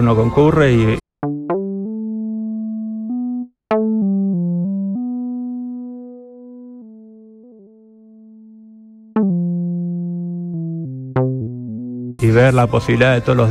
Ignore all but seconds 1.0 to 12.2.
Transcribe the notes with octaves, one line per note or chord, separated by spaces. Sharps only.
D3
F3
G3
A3
B3
A3
G3
F3
G3
B3
A3
B3
A3
G3
A3
A3
G3
F3
E3
C3
C3
A2
B2
A2
B2